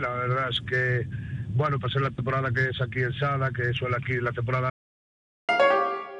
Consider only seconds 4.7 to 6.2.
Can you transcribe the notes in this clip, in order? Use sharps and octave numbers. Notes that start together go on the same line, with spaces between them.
F5
C#5
G4